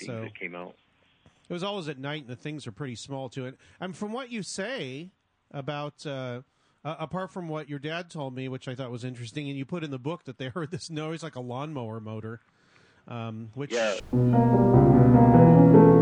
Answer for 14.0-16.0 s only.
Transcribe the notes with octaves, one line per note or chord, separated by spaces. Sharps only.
B2
A#3
G3
C#2
B2
A#3
E3
C#4
A3